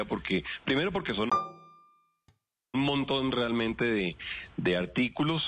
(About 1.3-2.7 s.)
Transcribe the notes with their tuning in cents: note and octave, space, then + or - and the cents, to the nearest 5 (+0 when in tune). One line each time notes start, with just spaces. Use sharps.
D6 +25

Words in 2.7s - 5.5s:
un montón realmente de, de artículos